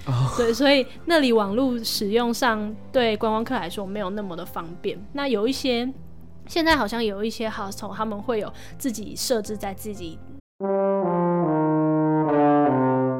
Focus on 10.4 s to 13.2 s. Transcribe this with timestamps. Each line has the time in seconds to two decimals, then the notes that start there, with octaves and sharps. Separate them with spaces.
10.61 G3
11.03 F3
11.43 D#3
12.25 D3
12.66 C3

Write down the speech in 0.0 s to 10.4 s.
Oh. 对，所以那里网路使用上对观光客来说没有那么的方便。那有一些 现在好像有一些 hostel 他们会有自己设置在自己。